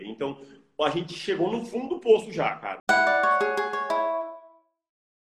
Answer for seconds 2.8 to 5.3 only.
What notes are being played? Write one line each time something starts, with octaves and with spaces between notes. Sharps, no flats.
E4 F#5
D5
C#5
G#4
G#4
C#5
E4